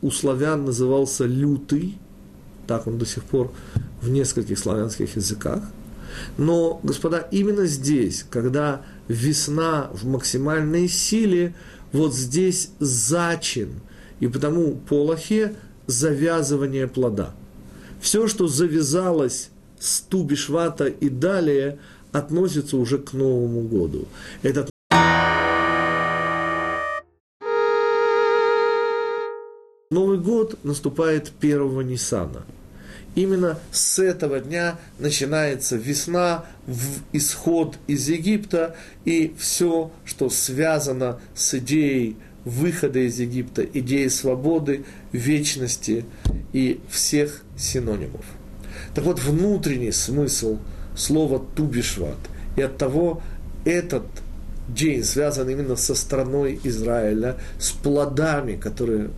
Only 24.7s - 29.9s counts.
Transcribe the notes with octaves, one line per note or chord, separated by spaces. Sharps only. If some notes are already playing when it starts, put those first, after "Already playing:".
A#1 E2 B4 D5 D#5 A#5
G#4 A#4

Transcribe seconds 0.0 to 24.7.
у славян назывался лютый, так он до сих пор в нескольких славянских языках. Но, господа, именно здесь, когда весна в максимальной силе, вот здесь зачин, и потому по Аллахе завязывание плода. Все, что завязалось с Тубишвата и далее, относится уже к Новому году. Этот